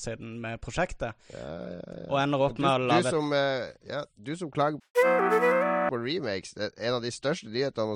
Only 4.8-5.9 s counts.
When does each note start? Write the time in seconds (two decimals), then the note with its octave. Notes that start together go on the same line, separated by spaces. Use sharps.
4.96 B4
5.02 F#3 B3 E4 C5
5.19 G4
5.30 A4
5.41 B4
5.52 C5
5.62 D5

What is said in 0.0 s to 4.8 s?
siden med prosjektet, og ender opp Du, med å du, som, uh, ja, du som klager